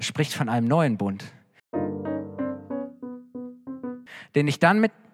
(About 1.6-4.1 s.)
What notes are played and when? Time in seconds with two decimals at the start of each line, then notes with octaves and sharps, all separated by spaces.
1.73 G2 D3 G3 A#3 D#4 F4
2.05 C#4 D#4
2.38 C4 D4
2.70 B3 C#4
3.02 B3
3.35 B3
3.67 C4
3.83 B3